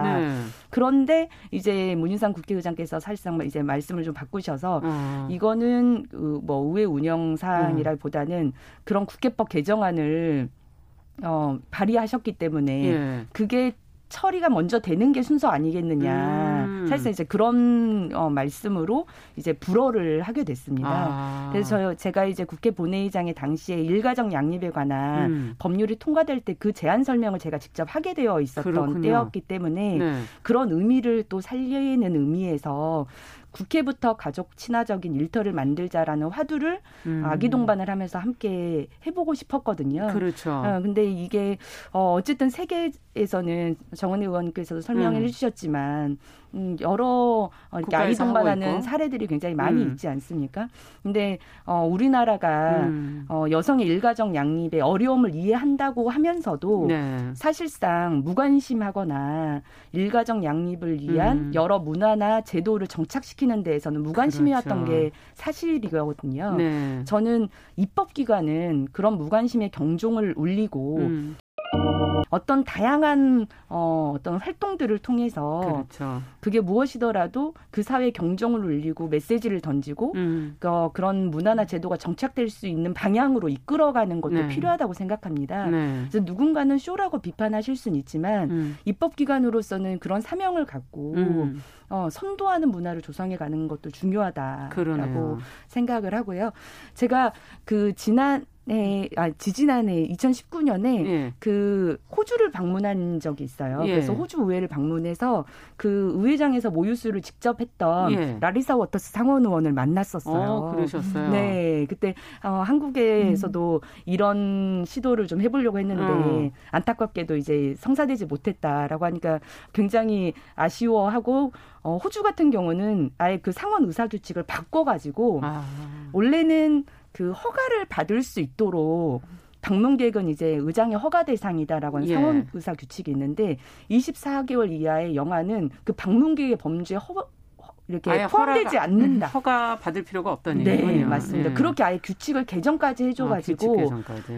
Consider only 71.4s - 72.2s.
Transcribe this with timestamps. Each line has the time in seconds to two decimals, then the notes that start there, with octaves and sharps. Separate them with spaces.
71.58 D#5
71.65 F5
71.72 F#2 D#3 A#3 D4 F#5